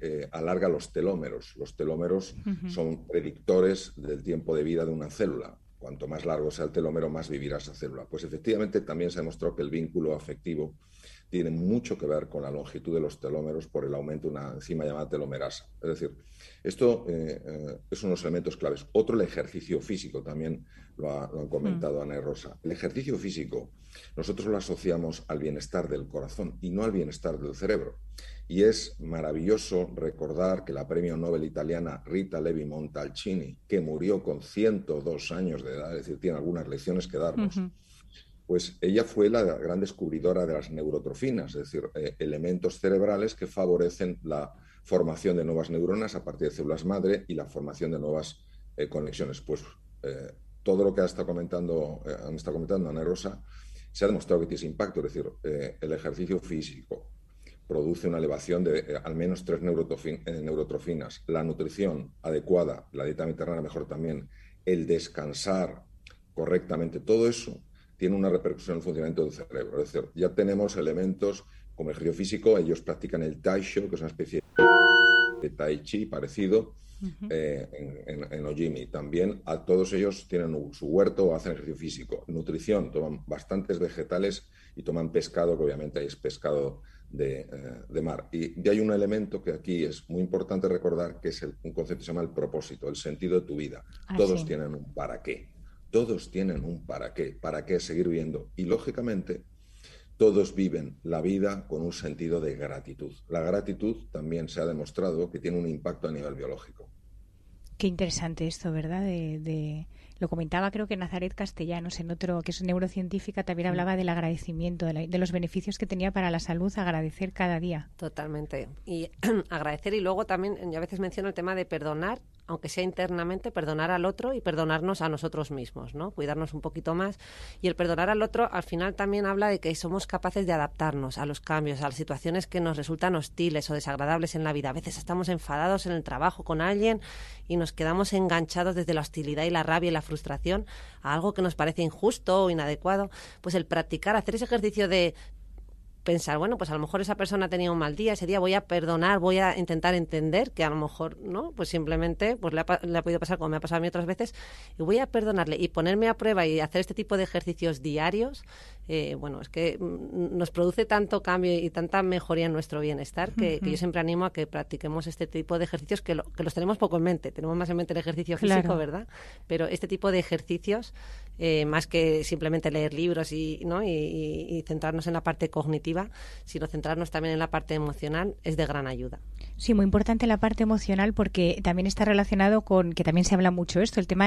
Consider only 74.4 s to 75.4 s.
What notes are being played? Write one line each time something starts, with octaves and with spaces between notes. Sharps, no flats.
F4 F#4 A#4 F#6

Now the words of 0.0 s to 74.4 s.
eh, alarga los telómeros. Los telómeros son predictores del tiempo de vida de una célula. Cuanto más largo sea el telómero, más vivirá esa célula. Pues efectivamente también se demostró que el vínculo afectivo tiene mucho que ver con la longitud de los telómeros por el aumento de una enzima llamada telomerasa. Es decir, esto eh, eh, es uno de los elementos claves. Otro, el ejercicio físico, también lo, han comentado mm. Ana y Rosa. El ejercicio físico nosotros lo asociamos al bienestar del corazón y no al bienestar del cerebro. Y es maravilloso recordar que la premio Nobel italiana Rita Levi Montalcini, que murió con 102 años de edad, es decir, tiene algunas lecciones que darnos, pues ella fue la gran descubridora de las neurotrofinas, es decir, eh, elementos cerebrales que favorecen la formación de nuevas neuronas a partir de células madre y la formación de nuevas eh, conexiones. Pues eh, todo lo que ha estado comentando, han estado comentando Ana Rosa se ha demostrado que tiene impacto, es decir, el ejercicio físico, produce una elevación de al menos tres neurotrofinas. La nutrición adecuada, la dieta mediterránea mejor también, el descansar correctamente, todo eso tiene una repercusión en el funcionamiento del cerebro. Es decir, ya tenemos elementos como ejercicio físico, ellos practican el Taisho, que es una especie